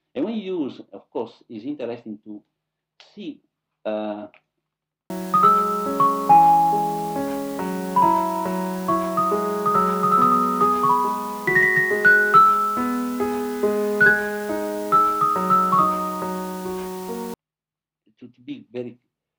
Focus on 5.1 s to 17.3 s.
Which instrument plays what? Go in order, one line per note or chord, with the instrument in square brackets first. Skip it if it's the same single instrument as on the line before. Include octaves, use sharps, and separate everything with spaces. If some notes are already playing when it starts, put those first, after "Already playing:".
Already playing: [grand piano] F#3 E4
[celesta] D#6
[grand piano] G#3 [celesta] E6
[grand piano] C#4
[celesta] C#6
[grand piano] E3 [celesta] G#5
[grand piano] G#3
C#4
F#3
[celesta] B5
[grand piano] E4 [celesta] A#5
[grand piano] F#3
[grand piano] E4 [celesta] C#6
[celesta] D#6
[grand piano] G#3
[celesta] D#6
[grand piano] F#3 [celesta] E6
[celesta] D#6
E6
[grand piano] B3 [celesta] D#6
[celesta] D#6
[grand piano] G#4 [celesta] D#6
[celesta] C#6
B5
[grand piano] G#3
[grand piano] F#4 [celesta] B6
[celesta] A#6
B6
A#6
[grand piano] G#3
[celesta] F#6
[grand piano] G#3 [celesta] E6
[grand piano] B3
G#4
G#3
[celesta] F#6
[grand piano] G#3 [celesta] G#6
[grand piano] D#4
[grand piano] G#4 [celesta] E6
[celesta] D#6
[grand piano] F#3
[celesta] E6
C#6
[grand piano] D#4 [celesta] D#6
[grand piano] F#3
F#4
A#3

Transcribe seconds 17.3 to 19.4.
to, to, be very